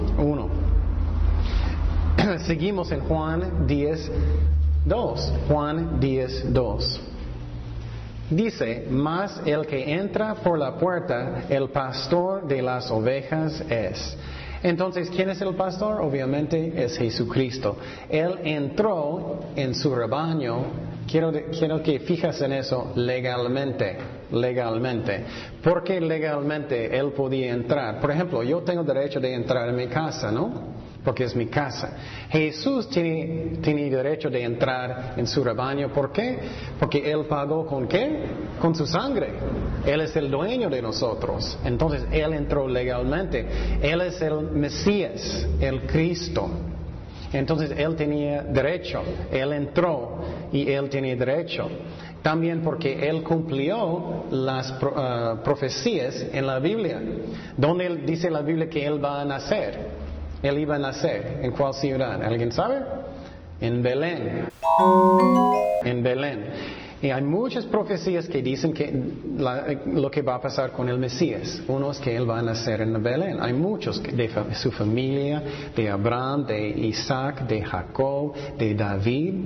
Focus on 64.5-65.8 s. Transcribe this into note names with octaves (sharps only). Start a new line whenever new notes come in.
E5 G#5 A#5 B5 C#6
F#3 G3 F#4 C#5 A#5 C6
F#3 B3 C5 C#6
G#4 F#5 B5
C5 D#5 F5